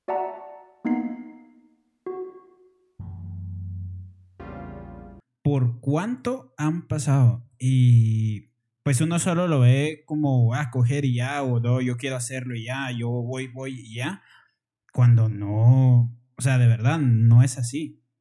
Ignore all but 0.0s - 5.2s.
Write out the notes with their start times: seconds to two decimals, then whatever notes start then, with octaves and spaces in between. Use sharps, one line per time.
0.08 F#4 D5 E5 F#5 A5 A#5
0.85 A#3 B3 D#4 G#6 C7
2.06 F#4
2.99 F#2 E3 A3
4.40 A#1 E2 C#3 G3 F4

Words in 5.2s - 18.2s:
por cuánto han pasado. Y pues uno solo lo ve como a coger y ya, o no, yo quiero hacerlo y ya, yo voy, voy y ya. Cuando no, o sea, de verdad, no es así.